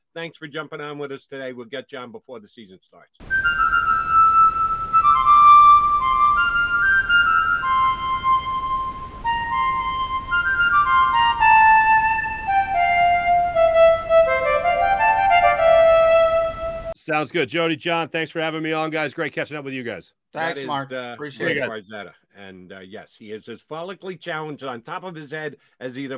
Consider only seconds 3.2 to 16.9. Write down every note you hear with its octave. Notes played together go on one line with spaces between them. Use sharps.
G6
F6
E6
F6
E6
E6
D6
C6
D6
C6
D6
F6
F6
G6
F6
E6
C6
A#5
C6
C6
F6
G6
F6
D6
C6
A#5
A5
G5
F5
E5
E5
E5
C5
D5
F5
G5
A5
G5
F5
D5
E5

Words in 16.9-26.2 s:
Sounds good. Jody, John, thanks for having me on, guys. Great catching up with you guys. Thanks, That is, Mark. Uh, Appreciate Mark it. Farzetta. And uh, yes, he is as follically challenged on top of his head as either